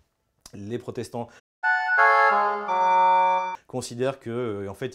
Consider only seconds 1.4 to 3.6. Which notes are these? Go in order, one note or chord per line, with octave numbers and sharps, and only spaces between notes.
F#5 A5
A4 C#5 F5 G#5
G#3
F#3 D6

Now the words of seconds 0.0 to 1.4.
les, protestants